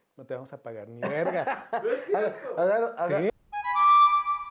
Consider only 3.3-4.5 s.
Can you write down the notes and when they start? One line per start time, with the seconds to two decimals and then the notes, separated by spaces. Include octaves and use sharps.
3.53 G#5
3.64 B5
3.75 D6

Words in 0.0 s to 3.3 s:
no te vamos a pagar ni vergas. Hágalo, hágalo- haga- Sí.